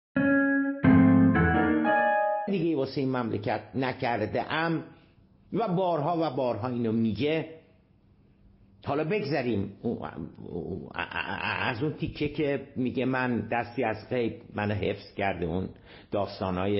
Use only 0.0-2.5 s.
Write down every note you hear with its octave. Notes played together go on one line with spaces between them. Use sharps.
C#4
G#2 F3 A3 C4 C5
E2 E4 A4 F#5
A#3 D4 D#4 A4 A#4
D5 D#5 G#5